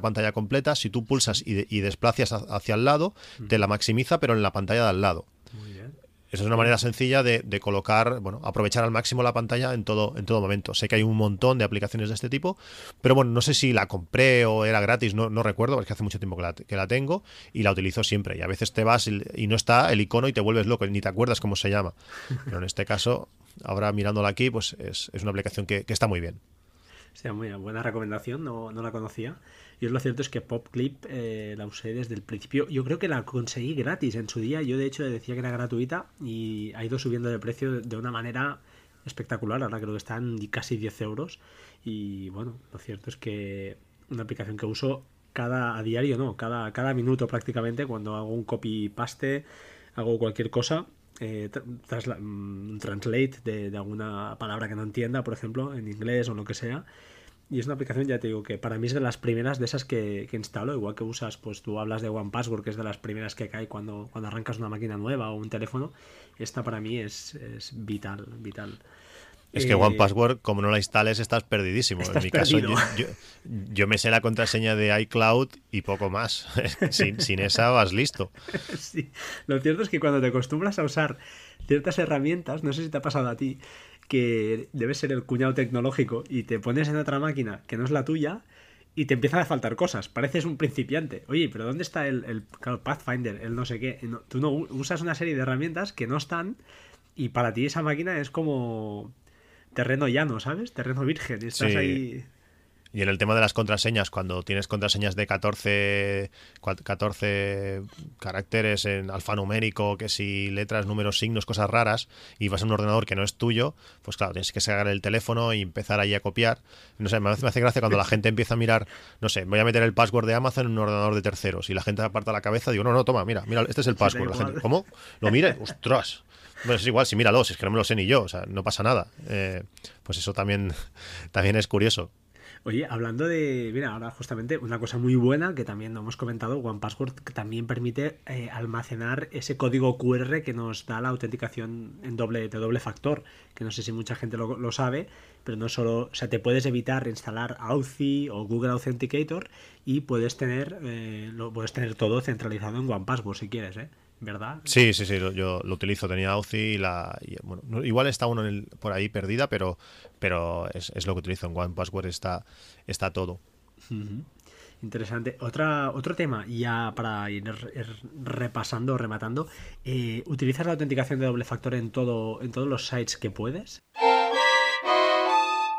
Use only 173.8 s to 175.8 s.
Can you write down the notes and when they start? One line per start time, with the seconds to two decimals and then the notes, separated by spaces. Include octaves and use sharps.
173.98 C4 A#4 F5 G5 A5
174.33 C5 D5 A#5 D6 G#6 B6
174.84 E4 F#4 C5 D#5 C6
175.27 A5 D#6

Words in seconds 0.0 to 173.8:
pantalla completa, si tú pulsas y, y desplazas hacia el lado, te la maximiza, pero en la pantalla de al lado. Esa es una manera sencilla de, colocar, bueno, aprovechar al máximo la pantalla en todo, en todo momento. Sé que hay un montón de aplicaciones de este tipo, pero bueno, no sé si la compré o era gratis, no, no recuerdo, porque hace mucho tiempo que la, tengo y la utilizo siempre. Y a veces te vas y, no está el icono y te vuelves loco, ni te acuerdas cómo se llama. Pero en este caso, ahora mirándola aquí, pues es, una aplicación que, está muy bien. sea, muy buena recomendación, no, no la conocía. Y lo cierto es que PopClip eh, la usé desde el principio. Yo creo que la conseguí gratis en su día. Yo de hecho decía que era gratuita y ha ido subiendo de precio de una manera espectacular. Ahora creo que están casi 10 euros. Y bueno, lo cierto es que una aplicación que uso cada a diario, no, cada, cada minuto prácticamente cuando hago un copy paste, hago cualquier cosa. Eh, mm, translate de alguna palabra que no entienda, por ejemplo, en inglés o lo que sea y es una aplicación, ya te digo, que para mí es de las primeras de esas que, que instalo, igual que usas, pues tú hablas de One Password, que es de las primeras que cae cuando, cuando arrancas una máquina nueva o un teléfono. Esta para mí es, es vital, vital. Es que One Password, como no la instales, estás perdidísimo. en mi caso, yo, me sé la contraseña de iCloud y poco más. sin, sin, esa vas listo. Sí. Lo cierto es que cuando te acostumbras a usar ciertas herramientas, no sé si te ha pasado a ti, que debe ser el cuñado tecnológico y te pones en otra máquina que no es la tuya y te empiezan a faltar cosas. Pareces un principiante. Oye, pero ¿dónde está el, el Pathfinder, el no sé qué? tú no usas una serie de herramientas que no están y para ti esa máquina es como terreno llano, ¿sabes? Terreno virgen. Y estás ahí y en el tema de las contraseñas, cuando tienes contraseñas de 14, 14 caracteres en alfanumérico, que si letras, números, signos, cosas raras, y vas a un ordenador que no es tuyo, pues claro, tienes que sacar el teléfono y empezar ahí a copiar. No sé, me hace gracia cuando la gente empieza a mirar, no sé, voy a meter el password de Amazon en un ordenador de terceros, y la gente aparta la cabeza, digo, no, no, toma, mira, mira, este es el password. La gente, ¿cómo? ¿Lo mire? ¡Ostras! Bueno, es igual, si míralo, si es que no me lo sé ni yo, o sea, no pasa nada. Eh, pues eso también, también es curioso. Oye, hablando de, mira, ahora justamente una cosa muy buena que también hemos comentado, OnePassword que también permite eh, almacenar ese código QR que nos da la autenticación en doble, de doble factor, que no sé si mucha gente lo, sabe, pero no solo, o sea, te puedes evitar instalar Authy o Google Authenticator y puedes tener, eh, lo, puedes tener todo centralizado en OnePassword si quieres, ¿eh? ¿Verdad? Sí, sí, sí, yo lo utilizo. Tenía Authy y la. bueno, igual está uno por ahí perdida, pero, pero es, lo que utilizo. En One Password está, está todo. Interesante. Otra, otro tema, ya para ir repasando, rematando. Eh, ¿Utilizas la autenticación de doble factor en todo, en todos los sites que puedes?